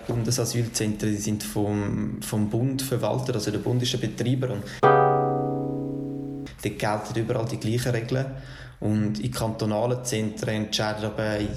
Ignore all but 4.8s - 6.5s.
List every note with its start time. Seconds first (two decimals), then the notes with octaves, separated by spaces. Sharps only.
4.83 C#3 B3 D#4 G4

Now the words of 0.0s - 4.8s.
Bundesasylzentren die sind vom, vom Bund verwaltet, also der Bund Betreiber und